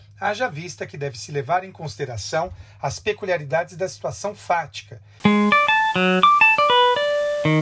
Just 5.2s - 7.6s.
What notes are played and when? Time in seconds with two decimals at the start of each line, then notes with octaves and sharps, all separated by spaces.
5.25 G#3
5.52 D5
5.68 A5
5.96 F#3
6.23 D6
6.41 A5
6.58 D5
6.70 B4
6.96 D5
7.45 D#3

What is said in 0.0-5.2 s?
haja vista que deve se levar em consideração as peculiaridades da situação fática,